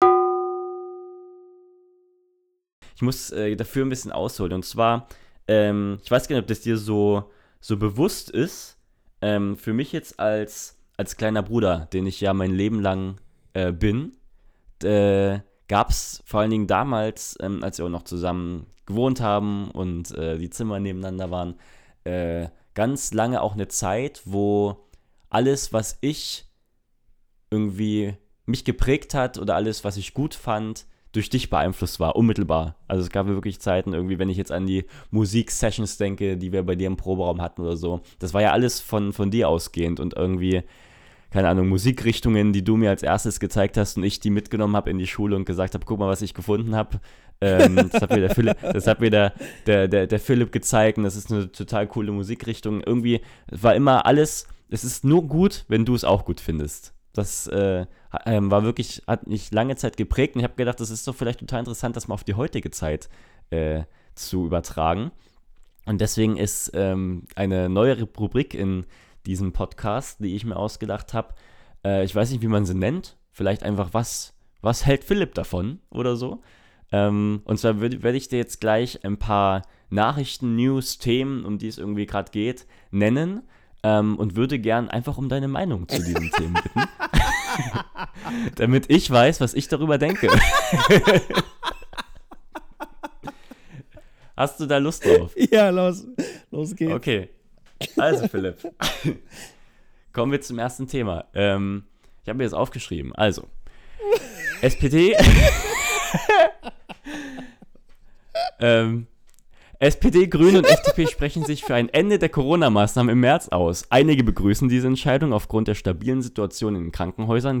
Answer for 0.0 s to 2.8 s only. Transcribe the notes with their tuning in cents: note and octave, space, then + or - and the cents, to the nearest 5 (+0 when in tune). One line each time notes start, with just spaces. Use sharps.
F#4 -45 F#5 +35 D#6 -30